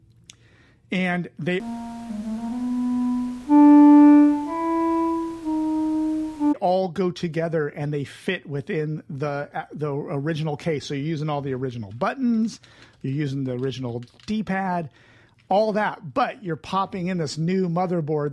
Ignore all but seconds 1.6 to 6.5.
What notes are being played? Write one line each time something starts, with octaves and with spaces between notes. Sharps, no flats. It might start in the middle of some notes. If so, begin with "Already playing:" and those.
Already playing: A#3
G#3
A3
A#3
B3
D4
E4
D#4
D4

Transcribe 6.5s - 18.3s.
all go together and they fit within the the original case. So you're using all the original buttons, you're using the original D-pad, all that. But you're popping in this new motherboard